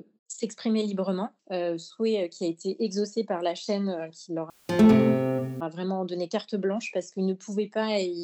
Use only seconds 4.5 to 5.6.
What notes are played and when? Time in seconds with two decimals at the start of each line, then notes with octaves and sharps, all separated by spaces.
4.69 F3
4.79 A3
4.89 C3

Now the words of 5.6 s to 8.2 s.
a vraiment donné carte blanche parce qu'ils ne pouvaient pas